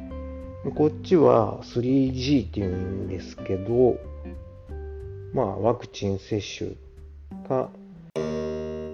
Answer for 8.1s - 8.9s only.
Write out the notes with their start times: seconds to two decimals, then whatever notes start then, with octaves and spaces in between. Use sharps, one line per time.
8.16 D#2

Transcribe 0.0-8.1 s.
言。こっちは 3G っていうんですけど、まあ、ワクチン接種か、